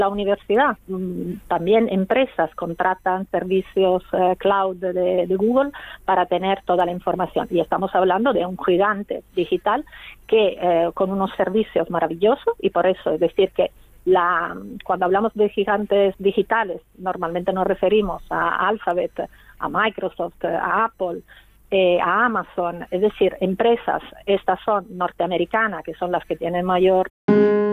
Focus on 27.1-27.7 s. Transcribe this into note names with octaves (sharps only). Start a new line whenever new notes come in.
G#3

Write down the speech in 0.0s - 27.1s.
la universidad mm, también empresas contratan servicios eh, cloud de, Google para tener toda la información. Y estamos hablando de un gigante digital que eh, con unos servicios maravillosos y por eso es decir que la, cuando hablamos de gigantes digitales normalmente nos referimos a Alphabet, a Microsoft, a Apple, eh, a Amazon, es decir, empresas, estas son norteamericanas, que son las que tienen mayor